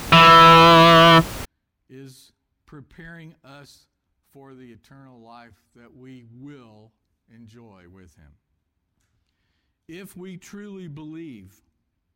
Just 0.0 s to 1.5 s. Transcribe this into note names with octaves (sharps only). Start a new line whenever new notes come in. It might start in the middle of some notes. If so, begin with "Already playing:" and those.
E3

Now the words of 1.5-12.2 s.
is preparing us for the eternal life that we will enjoy with Him? If we truly believe,